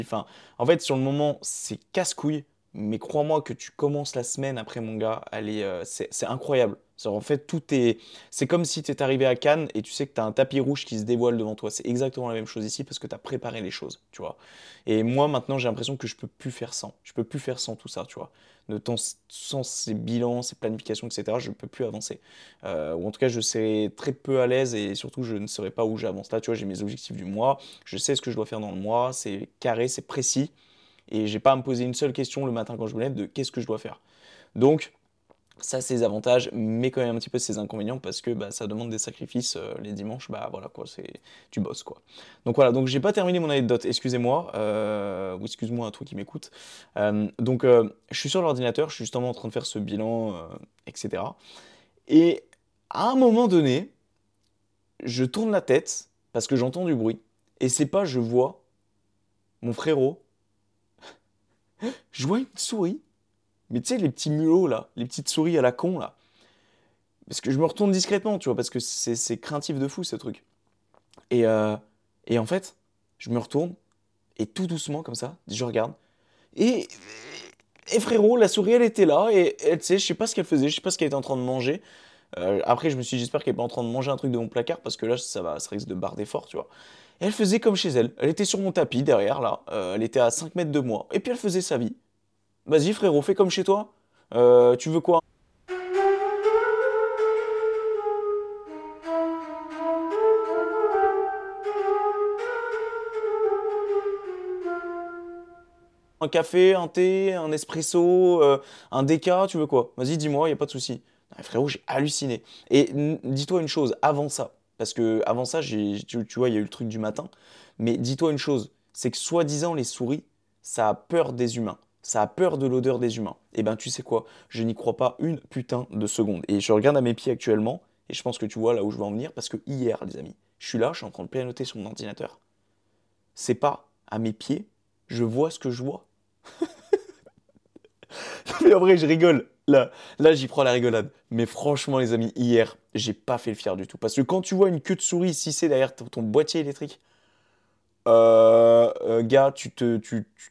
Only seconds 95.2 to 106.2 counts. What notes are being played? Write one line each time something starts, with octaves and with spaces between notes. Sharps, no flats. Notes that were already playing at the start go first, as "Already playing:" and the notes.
F#4
G4
G#4
A4
A#4
B4
C5
A4
A#4
A4
A#4
A4
A4
G#4
D#4
E4
D#4
D#4
E4
G#4
A4
E4
F4
A4
G#4
G4
G#4
G4
G#4
A#4
B4
A#4
A4
A#4
A4
G#4
A4
G4
G#4
A4
G#4
G4
F#4
F4